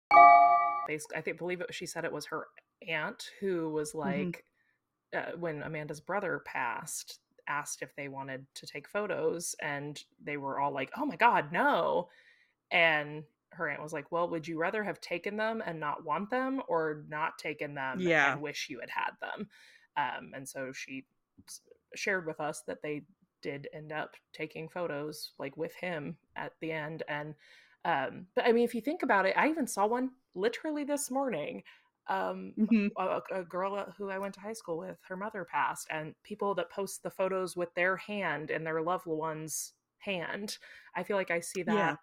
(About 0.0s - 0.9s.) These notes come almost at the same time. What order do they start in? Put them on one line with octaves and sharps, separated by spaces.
G#5 D6 F5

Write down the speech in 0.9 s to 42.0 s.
Basically, I think believe it. She said it was her aunt who was mm-hmm. like. Mm-hmm. Uh, when Amanda's brother passed, asked if they wanted to take photos and they were all like, "Oh my god, no." And her aunt was like, "Well, would you rather have taken them and not want them or not taken them yeah. and wish you had had them?" Um, and so she shared with us that they did end up taking photos like with him at the end and um but i mean if you think about it i even saw one literally this morning um, mm-hmm. a, a, girl who I went to high school with, her mother passed, and people that post the photos with their hand and their loved one's hand. I feel like I see that yeah.